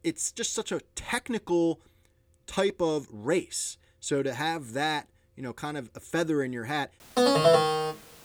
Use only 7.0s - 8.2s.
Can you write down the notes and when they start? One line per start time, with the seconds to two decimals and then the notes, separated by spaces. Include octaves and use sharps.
7.17 B3
7.26 C#4
7.35 D#3
7.44 E3
7.54 D#3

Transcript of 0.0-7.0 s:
it's just such a technical type of race. So to have that you know, kind of a feather in your hat.